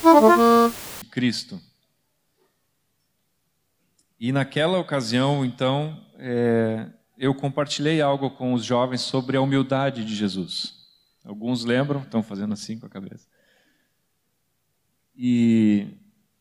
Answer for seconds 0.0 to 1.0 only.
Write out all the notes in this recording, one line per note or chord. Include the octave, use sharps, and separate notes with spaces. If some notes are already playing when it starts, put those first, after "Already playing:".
E4
D4
A3
F4
A#3